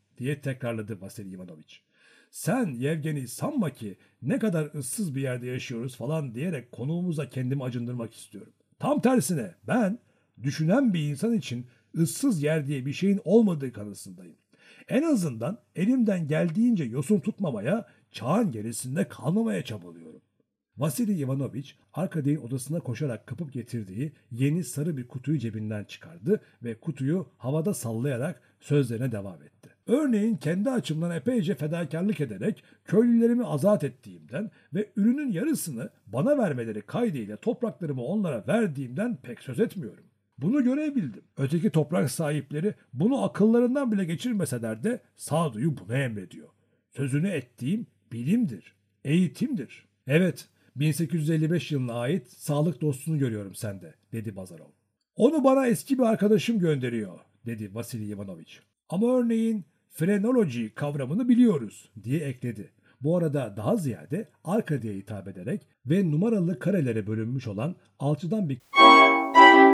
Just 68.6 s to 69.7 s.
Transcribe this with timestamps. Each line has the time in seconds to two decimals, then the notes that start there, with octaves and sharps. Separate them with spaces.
68.76 A#3 C#4 E4 G4 C#6
69.35 C#4 E4 G4 B5